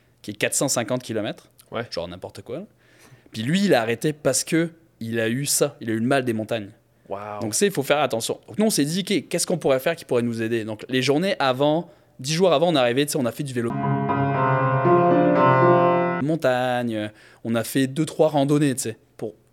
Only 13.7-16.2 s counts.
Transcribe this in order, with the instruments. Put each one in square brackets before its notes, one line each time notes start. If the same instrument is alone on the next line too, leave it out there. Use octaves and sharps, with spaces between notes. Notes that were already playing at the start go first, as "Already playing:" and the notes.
Already playing: [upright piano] C#3 G#3
C#3
C#3
C3
C3
F3
D4
C3
F3